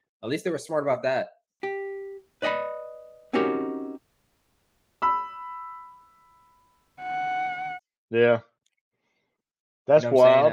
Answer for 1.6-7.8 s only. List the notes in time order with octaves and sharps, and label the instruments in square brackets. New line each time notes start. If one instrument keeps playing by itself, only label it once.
[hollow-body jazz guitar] G4
B4 D5 D#5 G5 B5
C4 C#4 D#4 F#4 G4 A#4
[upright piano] B5 E6
[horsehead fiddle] F#5